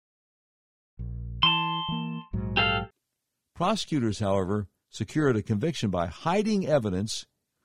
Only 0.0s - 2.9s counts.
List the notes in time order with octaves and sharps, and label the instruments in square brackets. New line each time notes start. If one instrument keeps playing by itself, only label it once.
[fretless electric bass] A#1
[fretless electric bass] E3 [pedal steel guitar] A5 C6
[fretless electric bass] E3 A#3
A#1 G#2 F#3
[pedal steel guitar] G4 A4 F5